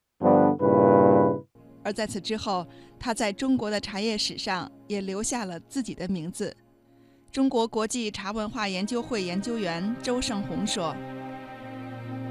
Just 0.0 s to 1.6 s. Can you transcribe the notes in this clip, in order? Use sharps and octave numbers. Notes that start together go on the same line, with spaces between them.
G2 D3 F3 B3 D4
G2 A#2 C#3 E4 B4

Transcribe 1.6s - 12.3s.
而在此之后，他在中国的茶叶史上也留下了自己的名字。中国国际茶文化研究会研究员周胜红说